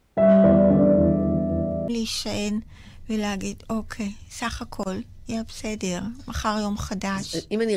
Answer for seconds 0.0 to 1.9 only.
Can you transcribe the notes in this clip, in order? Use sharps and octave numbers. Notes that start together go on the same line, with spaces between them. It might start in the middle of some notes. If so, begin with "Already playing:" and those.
G3 E5
E2 D5
D3 D5
E2
E2
E2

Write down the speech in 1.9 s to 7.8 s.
להישען ולהגיד, אוקיי, סך הכל, יהיה בסדר, מחר יום חדש. אם אני